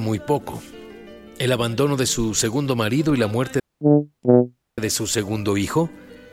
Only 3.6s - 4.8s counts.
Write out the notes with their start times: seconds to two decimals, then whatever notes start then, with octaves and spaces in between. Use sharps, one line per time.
3.83 D3
4.26 B2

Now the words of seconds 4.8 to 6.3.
de su segundo hijo